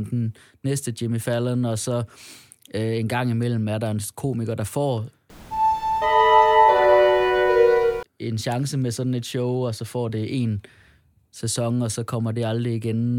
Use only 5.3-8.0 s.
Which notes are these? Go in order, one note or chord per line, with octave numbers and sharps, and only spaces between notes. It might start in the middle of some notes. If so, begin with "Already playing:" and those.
A5
A4 D#5 B5
F#4 B4 D5
A#4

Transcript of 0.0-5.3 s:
den næste Jimmy Fallon, og så øh, en gang imellem er der en komiker, der får